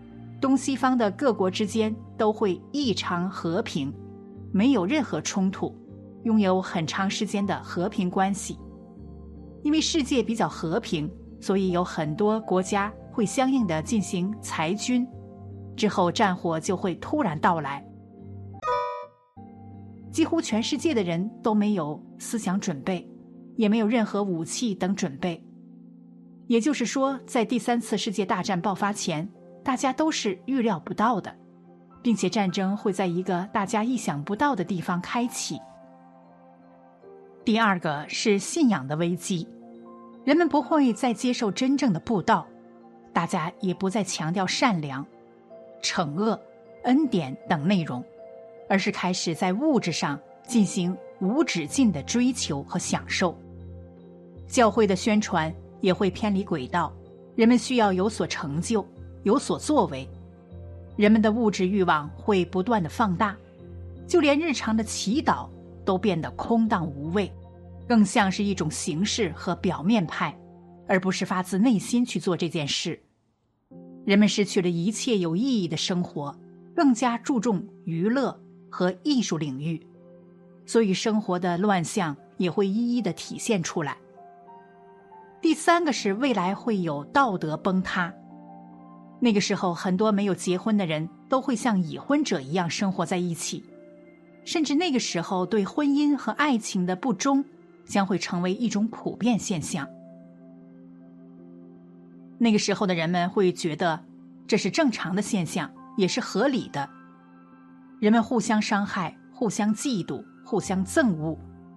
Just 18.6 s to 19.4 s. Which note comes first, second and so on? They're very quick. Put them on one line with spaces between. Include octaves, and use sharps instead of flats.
D#5 B4 D5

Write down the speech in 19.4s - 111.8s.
几乎全世界的人都没有思想准备，也没有任何武器等准备，也就是说，在第三次世界大战爆发前，大家都是预料不到的，并且战争会在一个大家意想不到的地方开启。第二个是信仰的危机，人们不会再接受真正的布道，大家也不再强调善良、惩恶、恩典等内容，而是开始在物质上进行无止境的追求和享受。教会的宣传也会偏离轨道，人们需要有所成就、有所作为，人们的物质欲望会不断的放大，就连日常的祈祷。都变得空荡无味，更像是一种形式和表面派，而不是发自内心去做这件事。人们失去了一切有意义的生活，更加注重娱乐和艺术领域，所以生活的乱象也会一一的体现出来。第三个是未来会有道德崩塌，那个时候很多没有结婚的人都会像已婚者一样生活在一起。甚至那个时候，对婚姻和爱情的不忠将会成为一种普遍现象。那个时候的人们会觉得这是正常的现象，也是合理的。人们互相伤害、互相嫉妒、互相憎恶，